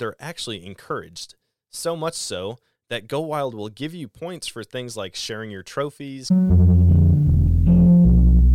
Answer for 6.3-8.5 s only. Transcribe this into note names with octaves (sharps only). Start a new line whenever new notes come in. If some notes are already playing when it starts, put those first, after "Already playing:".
Already playing: F#3
F2
D3
E1
F3
B1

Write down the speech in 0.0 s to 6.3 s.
they're actually encouraged. So much so that Go Wild will give you points for things like sharing your trophies,